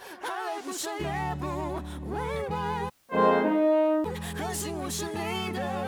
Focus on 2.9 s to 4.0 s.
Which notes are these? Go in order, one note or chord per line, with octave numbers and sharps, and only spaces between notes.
F2 G#3 A#3 C5
D#4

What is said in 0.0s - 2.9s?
爱不是也不委婉，核